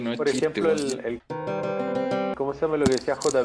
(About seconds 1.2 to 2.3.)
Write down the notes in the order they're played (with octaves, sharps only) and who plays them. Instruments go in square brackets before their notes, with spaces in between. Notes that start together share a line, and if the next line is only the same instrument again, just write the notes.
[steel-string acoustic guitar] D#3 [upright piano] B4
[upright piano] C5
[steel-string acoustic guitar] G3 [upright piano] B4
[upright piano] C5
[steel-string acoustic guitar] G3 [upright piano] B4
[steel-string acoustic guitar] C4 [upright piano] C5
[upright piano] B3 B4
[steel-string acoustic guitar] C4
G3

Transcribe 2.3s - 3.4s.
¿cómo se llama lo que decía JP?